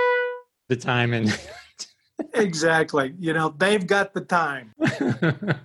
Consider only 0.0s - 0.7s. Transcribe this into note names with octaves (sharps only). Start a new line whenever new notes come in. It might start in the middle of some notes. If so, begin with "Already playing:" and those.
Already playing: B4